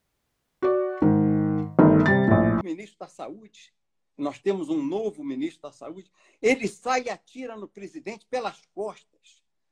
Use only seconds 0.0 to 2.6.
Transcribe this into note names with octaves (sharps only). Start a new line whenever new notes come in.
F#4 D5
G#2 D#3
G1 D#3 A3
C3 G3 A6
A#1 A2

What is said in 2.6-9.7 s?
ministro da Saúde, nós temos um novo ministro da Saúde, ele sai e atira no presidente pelas costas.